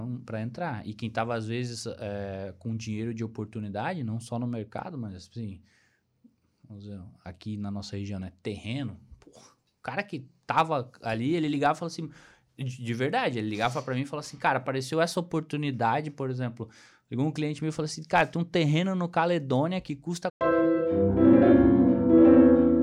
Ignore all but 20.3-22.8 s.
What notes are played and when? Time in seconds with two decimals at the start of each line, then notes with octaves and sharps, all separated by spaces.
20.41 E3 C5 E5
20.58 E3
20.74 E3
20.91 G2
21.08 C2
21.17 C4 E4
21.25 A#2 C#4
21.33 C4 E4
21.42 C2 C#4 F4
21.58 C2
21.76 E2
21.92 E2
22.09 E3 E4
22.18 C#4
22.25 E2 C4
22.34 C#4
22.42 E3